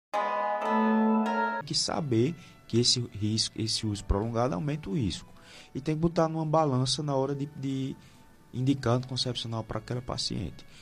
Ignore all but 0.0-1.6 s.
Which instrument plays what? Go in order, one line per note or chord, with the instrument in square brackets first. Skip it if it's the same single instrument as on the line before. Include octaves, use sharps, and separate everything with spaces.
[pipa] G#3 B3
[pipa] F#3 B3 [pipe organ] A3 A4 A5
[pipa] A#4 [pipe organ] C#5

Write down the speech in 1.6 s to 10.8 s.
que saber que esse risco, esse uso prolongado aumenta o risco. E tem que botar numa balança na hora de, de indicar anticoncepcional para aquela paciente.